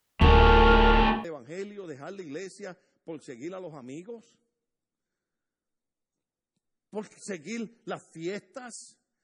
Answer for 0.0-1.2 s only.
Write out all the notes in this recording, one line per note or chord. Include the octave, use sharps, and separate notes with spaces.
D1 A3 F4 F#4 G#4 A#4